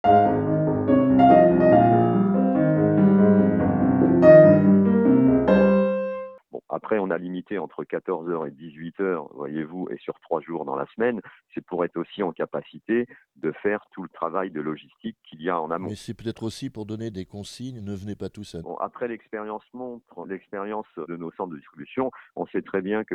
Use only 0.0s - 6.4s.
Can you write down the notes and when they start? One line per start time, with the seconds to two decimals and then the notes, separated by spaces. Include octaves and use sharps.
0.04 G#2 F5
0.25 G#1
0.47 D#3
0.67 G#1
0.88 C3 C#5
1.10 C2
1.19 F5
1.30 F3 D#5
1.51 C2
1.60 D#5
1.71 A#2 F5
1.92 A#1
2.13 G3
2.34 C4
2.55 D#3
2.76 G#2
2.97 G3
3.18 G#2
3.38 F2
3.60 G1
3.81 C3
4.01 F3
4.22 D#3 D#5
4.44 G2
4.64 G3
4.85 A#3
5.05 C3
5.26 C#2
5.48 G3 C5